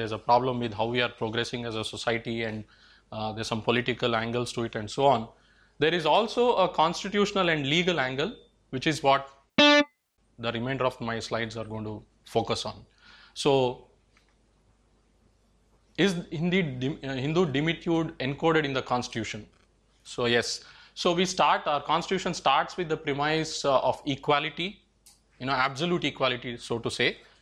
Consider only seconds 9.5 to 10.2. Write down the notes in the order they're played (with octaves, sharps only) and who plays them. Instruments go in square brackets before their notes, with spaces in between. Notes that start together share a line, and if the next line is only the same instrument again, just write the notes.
[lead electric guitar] D4